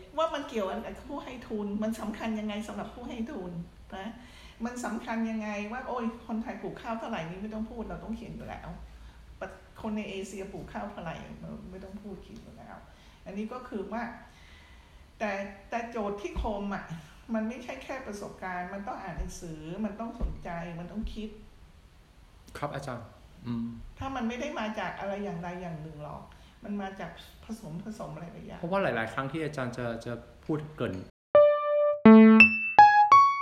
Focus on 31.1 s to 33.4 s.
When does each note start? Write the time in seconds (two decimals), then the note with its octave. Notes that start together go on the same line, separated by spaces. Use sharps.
31.35 D5
32.05 A3
32.40 E7
32.79 G#5
33.12 C#6